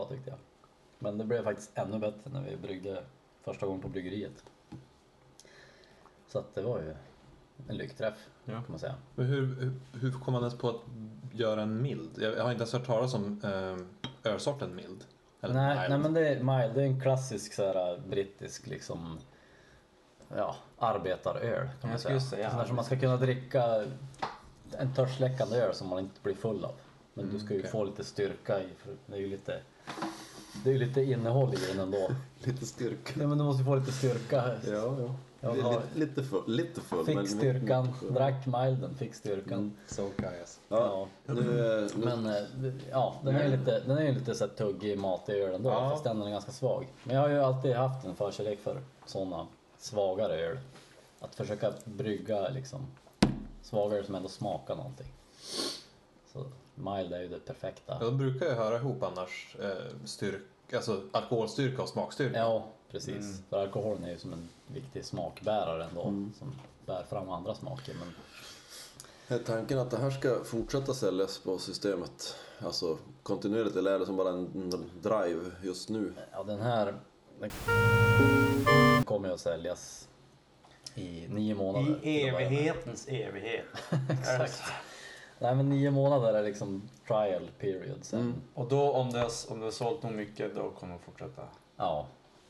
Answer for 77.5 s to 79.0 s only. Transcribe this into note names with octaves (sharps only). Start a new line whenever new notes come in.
G#1 A#2 A#4
B3 C#4 G#4
C#3 B3 G#4 A#4 D5 C6 D6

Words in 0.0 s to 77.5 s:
tyckte jag. Men det blev faktiskt ännu bättre när vi bryggde första gången på bryggeriet. Så att det var ju en lyckträff Ja. kan man säga. Men hur, hur, kom man ens på att göra en mild? Jag, har inte ens hört talas om eh, ölsorten mild. Eller Nej, mild. nej men det är, mild, det är en klassisk så här, brittisk liksom ja, arbetaröl kan man säga. säga Sån som man ska kunna dricka en törstsläckande öl som man inte blir full av. Men du ska ju okej. få lite styrka i, för det är ju lite det är ju lite innehåll i den ändå. Lite styrka. Nej men du måste få lite styrka. Ja, ja. Jag Lite, har- lite full. Lite full Fick men- styrkan, drack milden, fick styrkan. So guys. Ja, nu, nu, Men eh, det- ja, den är ju lite, den är ju lite så här tuggig, matig öl ändå, Ja. fast den är ganska svag. Men jag har ju alltid haft en förkärlek för sådana svagare öl. Att försöka brygga liksom svagare som ändå smakar någonting. Så mild är ju det perfekta. Ja, de brukar ju höra ihop annars eh, styrk, alltså alkoholstyrka och smakstyrka. Ja, precis. För alkoholen är ju som en viktig smakbärare ändå, som bär fram andra smaker. Men är tanken att det här ska fortsätta säljas på systemet? Alltså kontinuerligt eller är det som bara en drive just nu? ja, den här, den